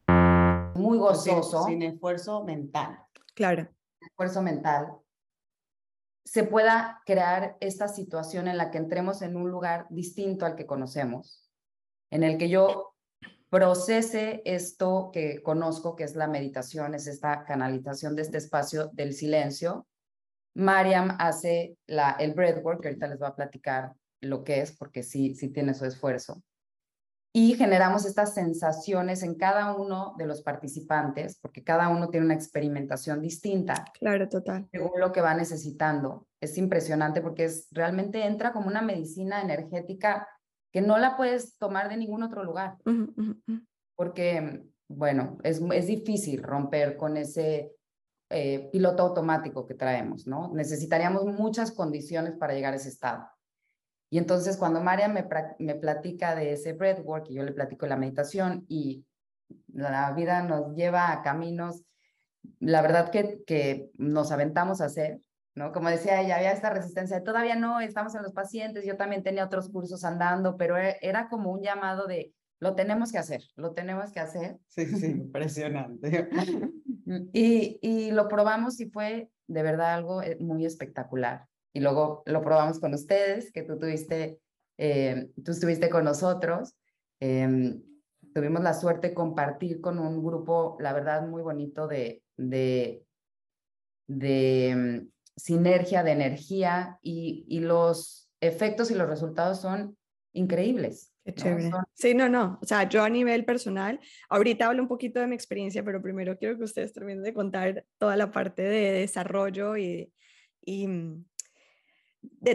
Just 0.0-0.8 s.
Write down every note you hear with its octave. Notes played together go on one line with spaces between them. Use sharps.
F2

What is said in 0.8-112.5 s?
muy gozoso. Sin, esfuerzo mental. Claro. Esfuerzo mental. Se pueda crear esta situación en la que entremos en un lugar distinto al que conocemos, en el que yo procese esto que conozco, que es la meditación, es esta canalización de este espacio del silencio, Mariam hace la, el breathwork, que ahorita les voy a platicar lo que es, porque sí, sí tiene su esfuerzo. Y generamos estas sensaciones en cada uno de los participantes, porque cada uno tiene una experimentación distinta. Claro, total. Según lo que va necesitando. Es impresionante porque es, realmente entra como una medicina energética que no la puedes tomar de ningún otro lugar. Porque, bueno, es, es difícil romper con ese eh, piloto automático que traemos, ¿no? Necesitaríamos muchas condiciones para llegar a ese estado. Y entonces cuando María me, me platica de ese breathwork y yo le platico la meditación y la vida nos lleva a caminos, la verdad que, que nos aventamos a hacer, ¿no? Como decía ella, había esta resistencia, todavía no, estamos en los pacientes, yo también tenía otros cursos andando, pero e, era como un llamado de, lo tenemos que hacer, lo tenemos que hacer. Sí, sí, impresionante. Y, y lo probamos y fue de verdad algo eh, muy espectacular. Y luego lo probamos con ustedes, que tú tuviste, eh, tú estuviste con nosotros. Em, tuvimos la suerte de compartir con un grupo, la verdad, muy bonito de, de, de em, sinergia, de energía y, y los efectos y los resultados son increíbles. Qué chévere. Sí, no, no. O sea, yo a nivel personal, ahorita hablo un poquito de mi experiencia, pero primero quiero que ustedes terminen de contar toda la parte de desarrollo y, y mm, de